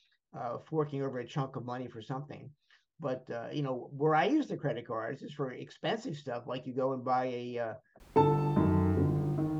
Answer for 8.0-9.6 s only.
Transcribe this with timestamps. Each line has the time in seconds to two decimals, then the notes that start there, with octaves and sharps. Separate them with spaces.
8.16 G1 A4 A5
8.56 F#2 D#3
8.97 G1
9.38 D#3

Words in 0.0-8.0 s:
uh, forking over a chunk of money for something. But you know, where I use the credit cards is for expensive stuff, like you go and buy a